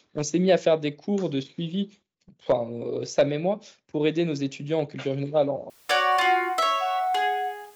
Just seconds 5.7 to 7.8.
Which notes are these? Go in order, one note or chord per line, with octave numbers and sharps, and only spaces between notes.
F#4 C#5 D5 F#5
F4 F#4
C#5 E5
F#5
G#4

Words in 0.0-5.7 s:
On s'est mis à faire des cours de suivi, enfin, euh, Sam et moi, pour aider nos étudiants en culture générale